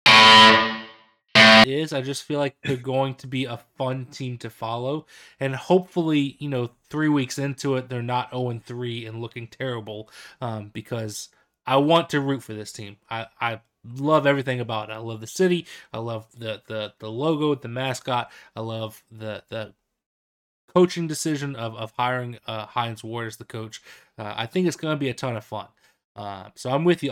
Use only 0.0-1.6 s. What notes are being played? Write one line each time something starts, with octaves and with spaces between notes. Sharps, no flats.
A2
A2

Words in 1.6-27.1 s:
is. I just feel like they're going to be a fun team to follow, and hopefully, you know, three weeks into it, they're not zero oh and three and looking terrible. Um, because I want to root for this team. I I love everything about it. I love the city. I love the the the logo, the mascot. I love the the coaching decision of of hiring uh, Hines Ward as the coach. Uh, I think it's going to be a ton of fun. Uh, so I'm with you.